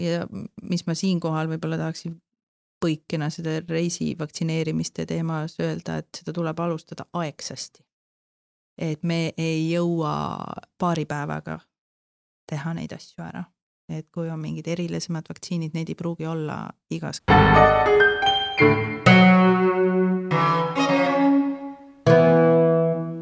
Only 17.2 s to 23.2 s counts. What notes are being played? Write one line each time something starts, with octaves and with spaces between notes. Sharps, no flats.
G#1 G2 D3 A4 F#5 A6
A4 D5 D#5 F#5
G#4
G6
G5 G7
A2 D3 C7 D7
F#3
D3 E3
C#4 C5 D#5
F3
C#4
E3 B3